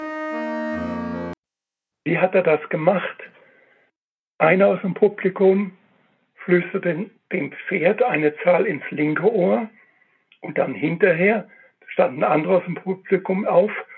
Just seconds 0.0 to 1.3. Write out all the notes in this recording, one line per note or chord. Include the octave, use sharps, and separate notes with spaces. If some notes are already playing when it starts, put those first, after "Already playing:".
Already playing: D#4
A#3
F2
F3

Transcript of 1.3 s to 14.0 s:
Wie hat er das gemacht? Einer aus dem Publikum flüsterte dem Pferd eine Zahl ins linke Ohr und dann hinterher stand ein anderer aus dem Publikum auf,